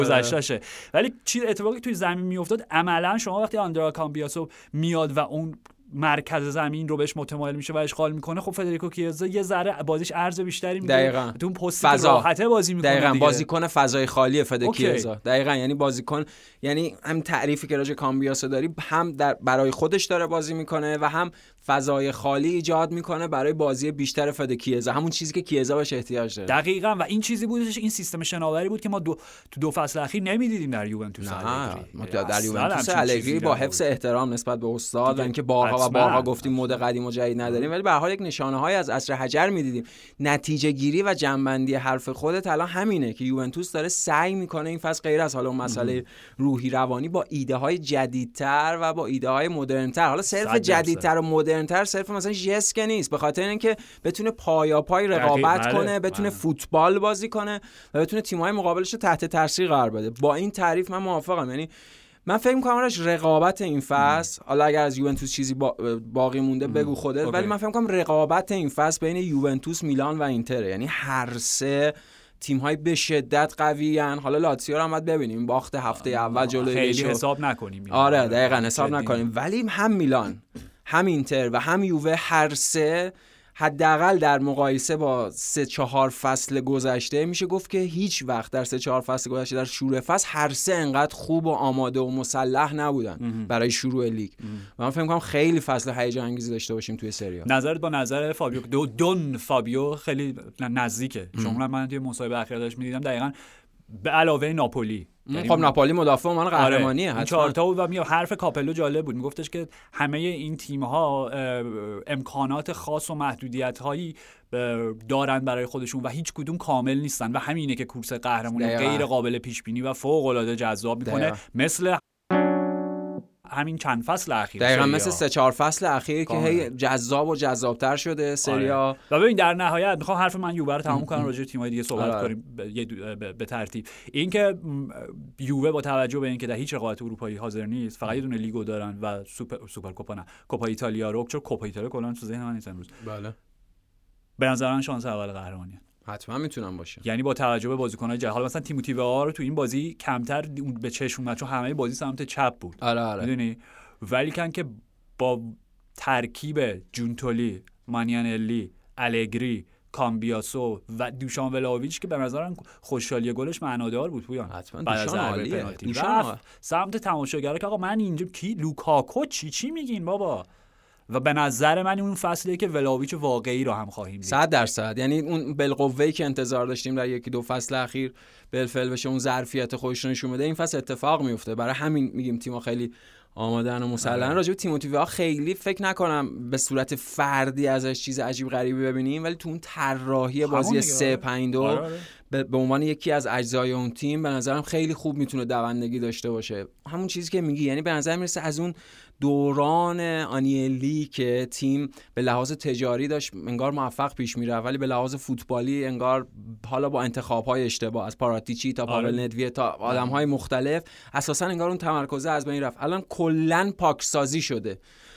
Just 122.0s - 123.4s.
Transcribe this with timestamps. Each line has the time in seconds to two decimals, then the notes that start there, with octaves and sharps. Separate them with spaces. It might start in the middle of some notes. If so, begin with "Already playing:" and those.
122.31 F#3 C#4 D4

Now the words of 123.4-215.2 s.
همین چند فصل اخیر دقیقا مثل سه چهار فصل اخیر که هی جذاب و جذابتر شده سریا آره. و ببین در نهایت می‌خوام حرف من یووه رو تموم کنم راجع تیم‌های دیگه صحبت آره. کنیم به ترتیب. اینکه یووه با توجه به اینکه هیچ رقابت اروپایی حاضر نیست. فقط یه دونه لیگو دارن و سوپر سوپر کوپا نه کوپا ایتالیا رو چون کوپا ایتالیا کلا تو ذهن من نیست امروز. بله. به نظر من شانس اول قهرمانی حتما می‌تونم باشه. یعنی با توجه به بازیکن‌های جهان حالا مثلا تیموتی و رو تو این بازی کمتر به چشم اومد چون همه بازی سمت چپ بود. آره آره. می‌دونی؟ ولی کن که با ترکیب جونتولی مانیانلی الگری کامبیاسو و دوشان ولاویچ که به نظرم خوشحالی گلش معنادار بود پویان. حتما دوشان عالیه. دوشان سمت تماشاگرا که آقا من اینجا کی؟ لوکاکو؟ چی چی میگین بابا؟ و به نظر من اون فصلیه که ولاویچ واقعی رو هم خواهیم دید. 100 درصد. یعنی اون بالقوه‌ای که انتظار داشتیم در یکی دو فصل اخیر بالفعل بشه اون ظرفیت خودش نشون بده این فصل اتفاق میفته برای همین میگیم تیم خیلی آمادن و مسلحن آره. راجع به تیموتی ها خیلی فکر نکنم به صورت فردی ازش چیز عجیب غریبی ببینیم ولی تو اون طراحی بازی 3 5 2 به عنوان یکی از اجزای اون تیم به نظرم خیلی خوب می‌تونه دوندگی داشته باشه. همون چیزی که میگی یعنی به نظر می‌رسه از اون دوران آنیلی که تیم به لحاظ تجاری داشت انگار موفق پیش میره ولی به لحاظ فوتبالی انگار حالا با انتخاب های اشتباه از پاراتیچی تا پاول آره. ندویه تا آدم های مختلف اساسا انگار اون تمرکزه از بین رفت الان کلا پاکسازی شده